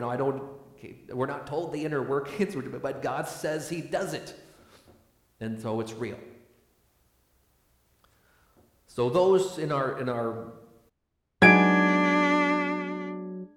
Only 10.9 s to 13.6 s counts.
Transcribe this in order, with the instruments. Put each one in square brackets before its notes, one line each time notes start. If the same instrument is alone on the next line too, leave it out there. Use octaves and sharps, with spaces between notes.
[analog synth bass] F#3 [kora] G#3 B3 D#4 [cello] D4 [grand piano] G#6 D7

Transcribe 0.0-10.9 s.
know, I don't, we're not told the inner workings, but God says He does it. And so it's real. So those in our, in our